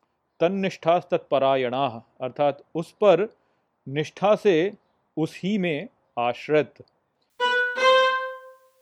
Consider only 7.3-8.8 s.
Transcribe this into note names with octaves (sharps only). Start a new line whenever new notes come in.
B4
C5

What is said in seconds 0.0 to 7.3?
तन्निष्ठा तत्परायणा अर्थात उस पर निष्ठा से उस ही में आश्रित।